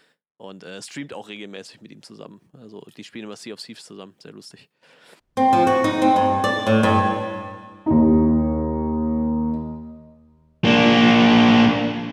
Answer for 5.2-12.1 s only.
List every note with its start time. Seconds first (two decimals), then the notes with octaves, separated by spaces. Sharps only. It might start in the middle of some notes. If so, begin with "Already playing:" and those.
5.37 C4
5.53 F3
5.67 F#4
5.84 D#4
6.02 C4
6.16 G2
6.44 D5
6.67 A2
6.83 G2
7.86 D#2 D#4
10.65 A#3 D4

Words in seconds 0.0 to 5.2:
Und äh, streamt auch regelmäßig mit ihm zusammen. Also die spielen immer Sea of Thieves zusammen, sehr lustig.